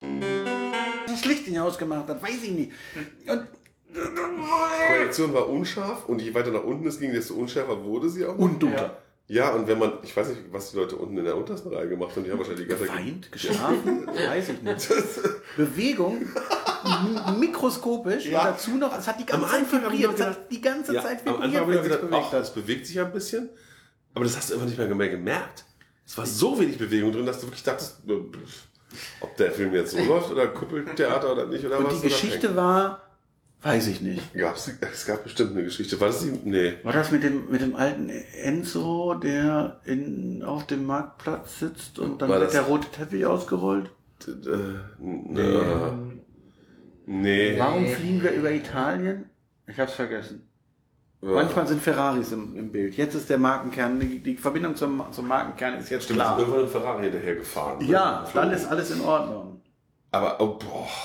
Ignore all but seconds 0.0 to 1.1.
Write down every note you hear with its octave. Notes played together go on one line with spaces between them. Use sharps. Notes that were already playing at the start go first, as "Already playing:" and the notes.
C#2
G3
B3
A#3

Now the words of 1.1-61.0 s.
das Licht in die Haus gemacht hat, weiß ich nicht. Und Die Projektion war unscharf und je weiter nach unten es ging, desto unschärfer wurde sie auch. und du. Ja. Und wenn man, ich weiß nicht, was die Leute unten in der untersten Reihe gemacht haben, die haben wahrscheinlich die ganze Zeit Geweint, geschlafen, weiß ich nicht. Bewegung, mikroskopisch Ja. und dazu noch, es hat die ganze Zeit vibriert, es hat die ganze Ja, Zeit am Anfang vibriert, habe ich es gedacht, ach, das bewegt sich ja ein bisschen. Aber das hast du einfach nicht mehr gemerkt. Es war so wenig Bewegung drin, dass du wirklich dachtest, äh, ob der Film jetzt so läuft oder Kuppeltheater oder nicht oder Und was. die Geschichte war, weiß ich nicht. Gab's, es gab bestimmt eine Geschichte. War das die? Nee. War das mit dem, mit dem alten Enzo, der in, auf dem Marktplatz sitzt und dann War wird das- der rote Teppich ausgerollt? Äh, nee. nee. Warum fliegen wir über Italien? Ich hab's vergessen. Ja. Manchmal sind Ferraris im, im Bild. Jetzt ist der Markenkern, die, die Verbindung zum, zum Markenkern ist jetzt Stimmt, klar. irgendwann ein Ferrari hinterher gefahren. Ja, dann ist alles in Ordnung. Aber, oh, boah.